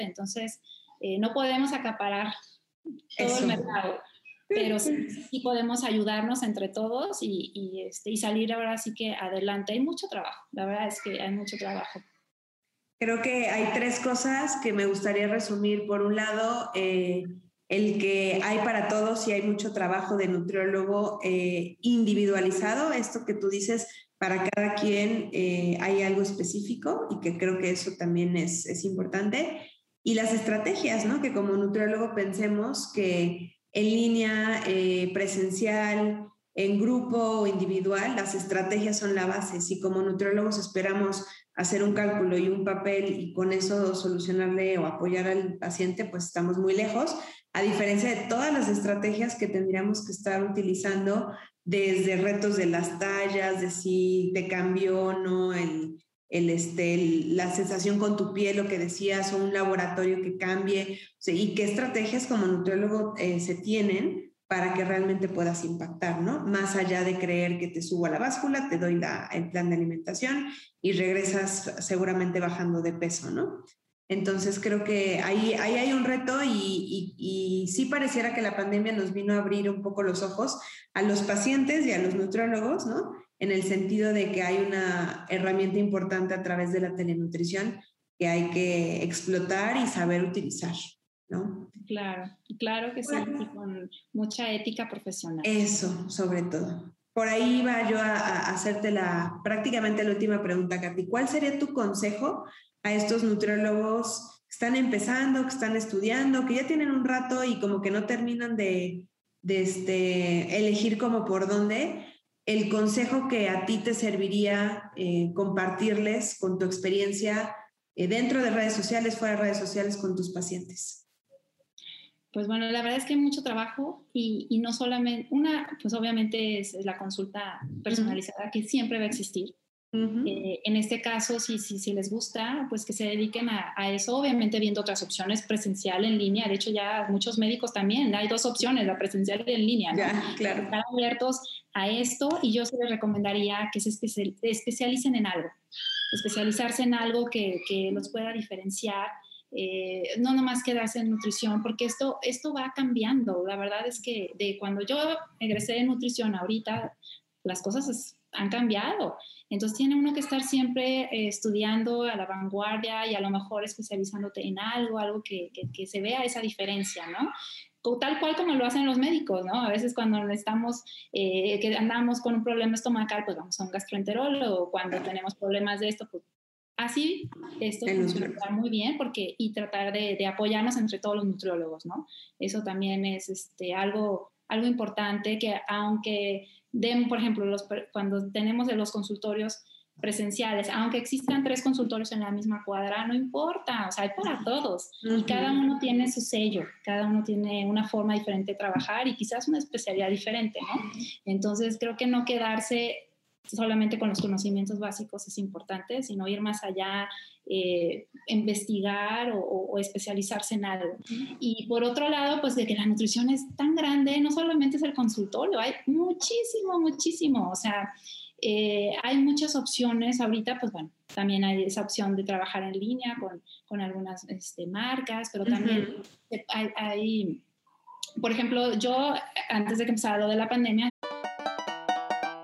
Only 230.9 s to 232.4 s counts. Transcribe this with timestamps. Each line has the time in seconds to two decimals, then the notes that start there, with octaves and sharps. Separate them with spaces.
231.03 B4 D5
231.11 D4
231.24 F#5 A#5
231.39 D4
231.46 E5 G5
231.58 B5
231.67 E3 F#5 A#5
231.89 F#5 A#5
231.96 E3
232.10 F#5 A#5
232.23 E3 G5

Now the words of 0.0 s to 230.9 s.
Entonces, eh, no podemos acaparar todo el mercado, pero sí, podemos ayudarnos entre todos y, y, este, y salir ahora sí que adelante. Hay mucho trabajo, la verdad es que hay mucho trabajo. Creo que hay tres cosas que me gustaría resumir. Por un lado, eh, el que hay para todos y hay mucho trabajo de nutriólogo eh, individualizado, esto que tú dices, para cada quien eh, hay algo específico y que creo que eso también es, es importante. Y las estrategias, ¿no? Que como nutriólogo pensemos que en línea, eh, presencial, en grupo o individual, las estrategias son la base. Si como nutriólogos esperamos hacer un cálculo y un papel y con eso solucionarle o apoyar al paciente, pues estamos muy lejos a diferencia de todas las estrategias que tendríamos que estar utilizando desde retos de las tallas, de si te cambió o no el, el, este, la sensación con tu piel, lo que decías, o un laboratorio que cambie, y qué estrategias como nutriólogo eh, se tienen para que realmente puedas impactar, ¿no? Más allá de creer que te subo a la báscula, te doy la, el plan de alimentación y regresas seguramente bajando de peso, ¿no? Entonces creo que ahí, ahí hay un reto y, y, sí pareciera que la pandemia nos vino a abrir un poco los ojos a los pacientes y a los nutriólogos, ¿no? En el sentido de que hay una herramienta importante a través de la telenutrición que hay que explotar y saber utilizar, ¿no? Claro, claro que sí, y con mucha ética profesional. Eso, sobre todo. Por ahí iba yo a, a hacerte la, prácticamente la última pregunta, Katy. ¿Cuál sería tu consejo a estos nutriólogos que están empezando, que están estudiando, que ya tienen un rato y como que no terminan de, este, elegir como por dónde, el consejo que a ti te serviría eh, compartirles con tu experiencia eh, dentro de redes sociales, fuera de redes sociales con tus pacientes. Pues bueno, la verdad es que hay mucho trabajo y, no solamente, una, pues obviamente es la consulta personalizada que siempre va a existir. Eh, en este caso, si, si, si, les gusta, pues que se dediquen a, eso, obviamente viendo otras opciones, presencial, en línea. De hecho, ya muchos médicos también, hay dos opciones, la presencial y en línea. Ya, claro. Están abiertos a esto y yo se les recomendaría que se especialicen en algo, especializarse en algo que, que los pueda diferenciar. Eh, no nomás quedarse en nutrición, porque esto, esto va cambiando. La verdad es que de cuando yo egresé de nutrición ahorita, las cosas han cambiado. Entonces tiene uno que estar siempre eh, estudiando a la vanguardia y a lo mejor especializándote en algo, algo que, que, se vea esa diferencia, ¿no? tal cual como lo hacen los médicos, ¿no? A veces cuando estamos, eh, que andamos con un problema estomacal, pues vamos a un gastroenterólogo, cuando tenemos problemas de esto, pues así esto funciona muy bien porque y tratar de, de, apoyarnos entre todos los nutriólogos, ¿no? Eso también es este, algo, algo importante que aunque den, por ejemplo, los, cuando tenemos de los consultorios presenciales, aunque existan tres consultorios en la misma cuadra, no importa, o sea, hay para todos. Y cada uno tiene su sello, cada uno tiene una forma diferente de trabajar y quizás una especialidad diferente, ¿no? Entonces, creo que no quedarse solamente con los conocimientos básicos es importante, sino ir más allá, eh, investigar o, especializarse en algo. Y por otro lado, pues de que la nutrición es tan grande, no solamente es el consultorio, hay muchísimo, muchísimo, o sea, eh, hay muchas opciones ahorita, pues bueno, también hay esa opción de trabajar en línea con, con algunas este, marcas, pero también hay, hay, por ejemplo, yo antes de que empezara lo de la pandemia,